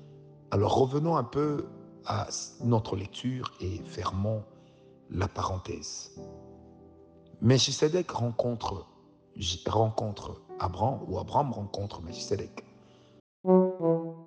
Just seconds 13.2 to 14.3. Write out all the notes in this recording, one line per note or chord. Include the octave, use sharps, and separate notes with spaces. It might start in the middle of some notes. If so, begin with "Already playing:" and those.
F#3
E3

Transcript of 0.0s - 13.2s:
Alors revenons un peu à notre lecture et fermons la parenthèse. Melchisedec rencontre, rencontre Abraham ou Abraham rencontre Melchisedec.